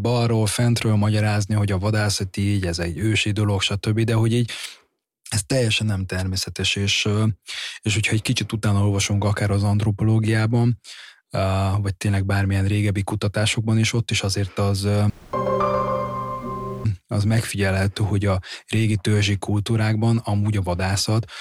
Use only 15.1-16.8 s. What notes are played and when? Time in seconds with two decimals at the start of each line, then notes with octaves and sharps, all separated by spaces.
15.33 B2 G3 C5 C6
15.46 C5 C6
15.60 D5 D6
15.74 C5 C6
15.87 C5 C6
16.42 B2 G3